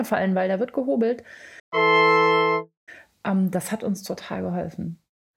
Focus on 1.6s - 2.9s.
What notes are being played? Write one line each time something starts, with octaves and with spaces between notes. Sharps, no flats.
E3 A4 E5 C6